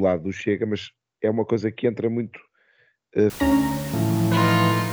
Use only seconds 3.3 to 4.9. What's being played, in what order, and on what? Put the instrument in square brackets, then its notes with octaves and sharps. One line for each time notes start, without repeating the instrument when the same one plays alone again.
[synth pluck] D2 C#4 A#5
[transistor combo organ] A2 E3 F3
[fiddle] D#4 F4 [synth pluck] B4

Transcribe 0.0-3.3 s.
lado do Chega, mas é uma coisa que entra muito uh,